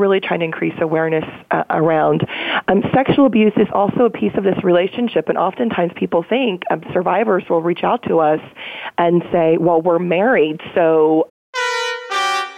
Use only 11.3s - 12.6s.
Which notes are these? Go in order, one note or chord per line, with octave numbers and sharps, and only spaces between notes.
A#4 B4
C#4 F#4 G4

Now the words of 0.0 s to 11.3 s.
really trying to increase awareness uh, around. Um, sexual abuse is also a piece of this relationship, and oftentimes people think um, survivors survivors will reach out to us and say, well, we're married, so